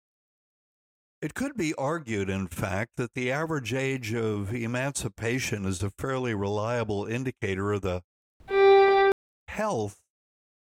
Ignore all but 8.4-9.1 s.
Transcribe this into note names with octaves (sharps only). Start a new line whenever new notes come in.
G4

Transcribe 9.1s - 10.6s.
health